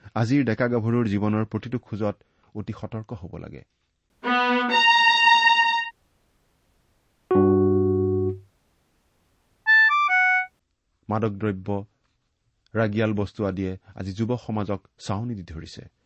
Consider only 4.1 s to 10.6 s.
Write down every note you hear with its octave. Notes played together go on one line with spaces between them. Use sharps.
B3
A#5
G2 F#4
A5
D6
F#5